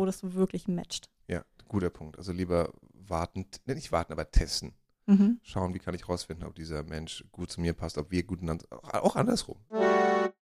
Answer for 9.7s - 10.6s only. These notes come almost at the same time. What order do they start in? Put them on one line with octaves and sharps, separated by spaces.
A3 G3 F#4